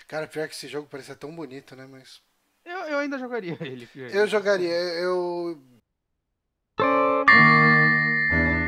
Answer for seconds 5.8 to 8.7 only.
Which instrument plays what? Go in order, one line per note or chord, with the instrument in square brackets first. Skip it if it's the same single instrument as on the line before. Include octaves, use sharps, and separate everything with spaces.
[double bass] C#4 [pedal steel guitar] A4 C5 D5
[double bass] D#3 A#3 [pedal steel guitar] C#6 D6 [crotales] A6 A#6 C7
[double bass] E2 D4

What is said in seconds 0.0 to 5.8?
Cara, pior que esse jogo parecia tão bonito, né? Mas. Eu, eu ainda jogaria ele. Eu jogaria, eu